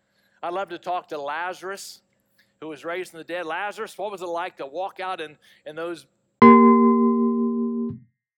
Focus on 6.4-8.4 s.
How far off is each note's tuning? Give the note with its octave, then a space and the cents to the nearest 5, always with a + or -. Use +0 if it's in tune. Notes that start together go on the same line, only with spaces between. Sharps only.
A#3 +0 G4 +0 C6 -30